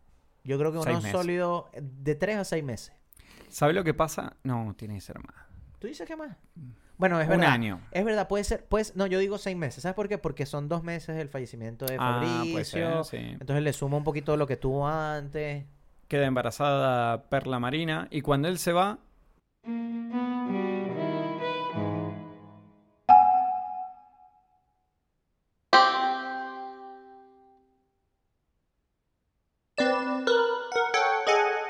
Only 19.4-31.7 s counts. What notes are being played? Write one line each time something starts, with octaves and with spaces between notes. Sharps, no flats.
A#3
B3
G3 F#4
D#3 E4
B4
G#2 E3
F#5 G#5
C4 G4
C4 B4 D5 E7
A#4 B4 F#6
A#4 F#5
A4 C#5 F#5 G5
G#4 A4 D#5 F#5 G#5